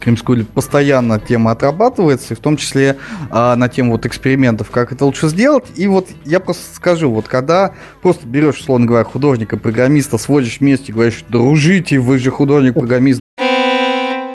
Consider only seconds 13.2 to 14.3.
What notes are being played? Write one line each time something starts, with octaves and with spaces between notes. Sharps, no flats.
B3 C4